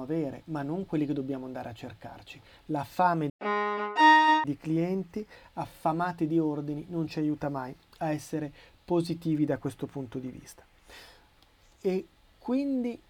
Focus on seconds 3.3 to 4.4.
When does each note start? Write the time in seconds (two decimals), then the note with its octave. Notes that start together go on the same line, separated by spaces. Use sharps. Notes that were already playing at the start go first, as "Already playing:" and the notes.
3.42 G#3
3.96 D#4 A#5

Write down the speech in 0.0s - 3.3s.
avere, ma non quelli che dobbiamo andare a cercarci. La fame